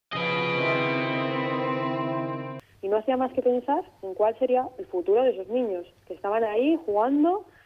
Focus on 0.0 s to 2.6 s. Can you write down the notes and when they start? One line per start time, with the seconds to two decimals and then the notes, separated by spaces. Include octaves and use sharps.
0.13 C#3 F3 G#4 B4 D#5
0.57 D#3 C4 E4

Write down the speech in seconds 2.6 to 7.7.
y no hacía más que pensar en cuál sería el futuro de esos niños, que estaban ahí jugando,